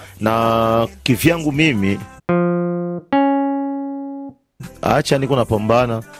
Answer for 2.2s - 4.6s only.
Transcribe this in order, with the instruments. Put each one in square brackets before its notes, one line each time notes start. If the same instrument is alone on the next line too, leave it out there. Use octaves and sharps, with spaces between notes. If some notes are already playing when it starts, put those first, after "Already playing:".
[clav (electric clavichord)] F3
C#4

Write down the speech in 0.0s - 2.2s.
Na kivyangu mimi